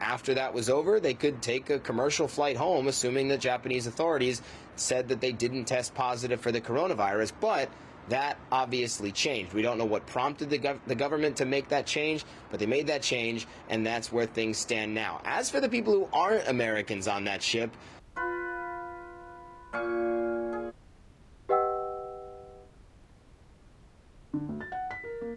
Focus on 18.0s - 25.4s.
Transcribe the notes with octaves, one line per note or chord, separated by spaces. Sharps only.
F4 B4
A#2 F5 G#5 C#6
G#4
G4 B4 D#5 F#5 G5 E6
D3
D2
A6
F#5
B6
A#4
A#3